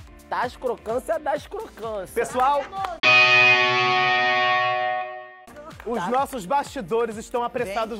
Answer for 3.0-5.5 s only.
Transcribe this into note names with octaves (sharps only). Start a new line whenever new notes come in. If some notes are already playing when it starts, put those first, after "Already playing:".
F#4 D#5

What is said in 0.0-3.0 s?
Das crocâncias das crocâncias. Pessoal,